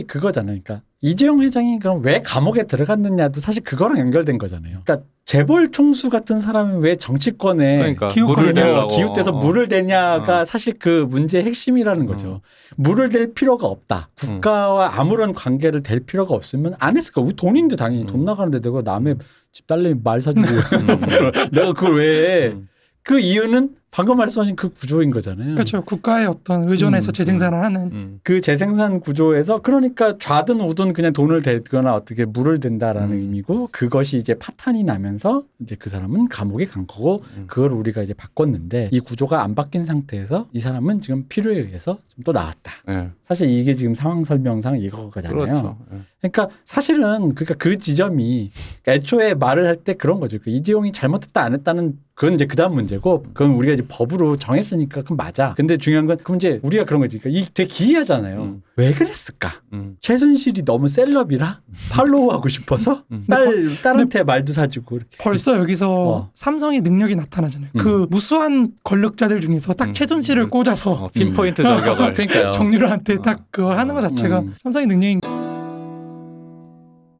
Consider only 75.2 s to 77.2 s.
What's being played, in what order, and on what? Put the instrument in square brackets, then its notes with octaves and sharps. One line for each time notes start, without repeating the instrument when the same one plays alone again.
[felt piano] E3 [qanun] B3 D4